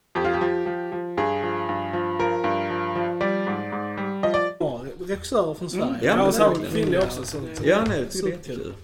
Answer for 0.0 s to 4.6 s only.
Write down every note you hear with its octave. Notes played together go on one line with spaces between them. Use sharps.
F2 G4
F4
G4
F3
F3
F3
G2 G#4
F3
G2
F3
F3 A#4
G2
F3
F3
G3 D5
G#2
G#2
G3
F3 D#5
D5